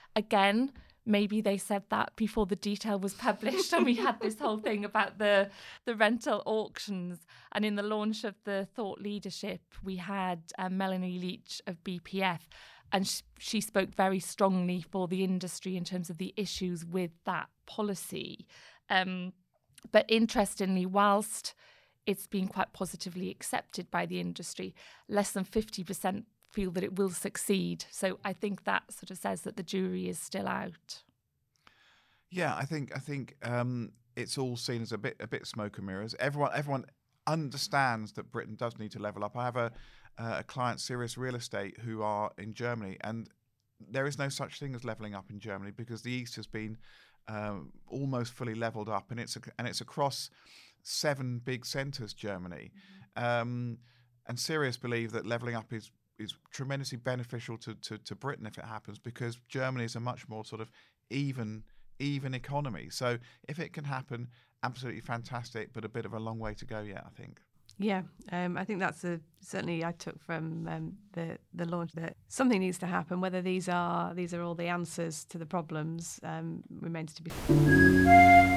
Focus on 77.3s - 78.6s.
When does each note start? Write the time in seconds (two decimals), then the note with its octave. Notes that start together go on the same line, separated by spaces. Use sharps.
77.49 D3 E4
77.67 F#2 G#6
78.05 F5